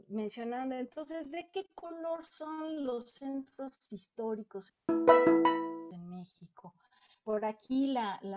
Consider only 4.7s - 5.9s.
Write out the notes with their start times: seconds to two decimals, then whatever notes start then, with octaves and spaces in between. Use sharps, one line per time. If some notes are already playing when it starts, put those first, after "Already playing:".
4.89 E4
5.08 B4 E5 B5
5.27 E4
5.45 B5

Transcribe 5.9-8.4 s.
en México. Por aquí la,